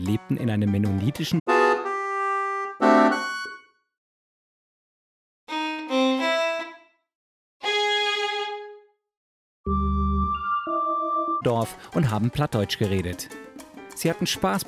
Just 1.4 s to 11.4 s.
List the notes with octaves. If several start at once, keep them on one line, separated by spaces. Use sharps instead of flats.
B3 F4 F#4 G#4 A5
G4
A3 C4 D4 F#4 G4 A4
C#6 F#6
D#4
C4
E4
G#4
D2 G3 D6
F6
E4 D#5 D6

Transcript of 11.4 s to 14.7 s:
Dorf und haben Plattdeutsch geredet. Sie hatten Spaß